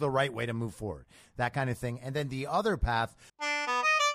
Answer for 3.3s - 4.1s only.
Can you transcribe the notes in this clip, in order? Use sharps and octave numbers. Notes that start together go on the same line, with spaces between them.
D4
B3
D#5
D5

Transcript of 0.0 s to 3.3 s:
the right way to move forward. That kind of thing. And then the other path